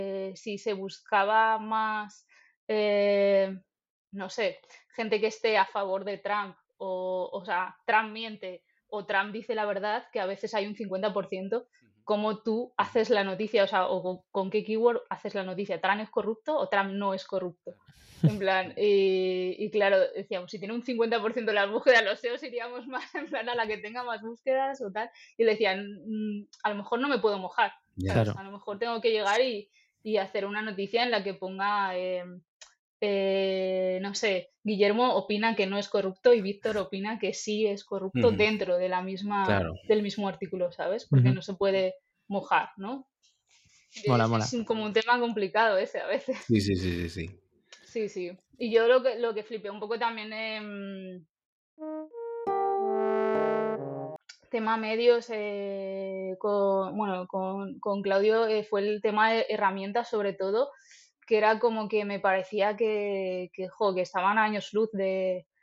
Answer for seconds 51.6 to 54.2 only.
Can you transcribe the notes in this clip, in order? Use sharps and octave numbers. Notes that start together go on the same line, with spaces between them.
D#4
A#4
G4 A#4
A3
D#3
C#3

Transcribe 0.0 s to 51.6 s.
si se buscaba más eh, no sé, gente que esté a favor de Trump o, o sea, Trump miente o Trump dice la verdad, que a veces hay un 50%, cómo tú haces la noticia, o sea, o con, qué keyword haces la noticia, ¿Trump es corrupto o Trump no es corrupto? En plan, y, claro, decíamos, si tiene un 50% de las búsquedas, los SEOs iríamos más en plan a la que tenga más búsquedas o tal, y le decían, mm, a lo mejor no me puedo mojar, a lo mejor tengo que llegar y, y, hacer una noticia en la que ponga... Eh, eh, no sé, Guillermo opina que no es corrupto y Víctor opina que sí es corrupto dentro de la misma, del mismo artículo, ¿sabes? Porque no se puede mojar, ¿no? es, como un tema complicado ese a veces. Sí, sí, sí, sí, sí. Sí, sí. Y yo lo que, lo que flipé un poco también en